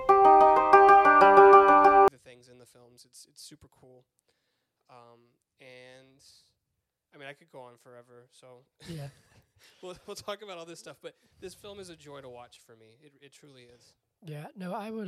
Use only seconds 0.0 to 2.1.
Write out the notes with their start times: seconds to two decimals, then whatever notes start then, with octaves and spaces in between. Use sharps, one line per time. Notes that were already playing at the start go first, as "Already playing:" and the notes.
Already playing: C5
0.09 G4
0.25 D#4
0.41 D#4
0.56 C5
0.73 G4
0.88 G4
1.05 D4
1.21 G3
1.37 G3
1.53 G4
1.68 D4
1.84 G4